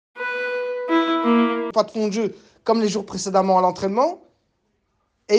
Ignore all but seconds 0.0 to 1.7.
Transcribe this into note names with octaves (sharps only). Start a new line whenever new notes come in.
B4
E4
A#3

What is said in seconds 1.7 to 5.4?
pas de fond de jeu, comme les jours précédemment à l'entraînement. Et